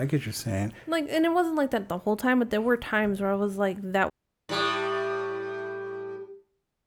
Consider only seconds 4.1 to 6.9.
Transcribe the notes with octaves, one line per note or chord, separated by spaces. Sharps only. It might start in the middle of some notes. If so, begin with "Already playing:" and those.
A2 G3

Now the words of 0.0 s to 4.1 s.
get what you're saying. like, and it wasn't like that the whole time, but there were times where I was like, that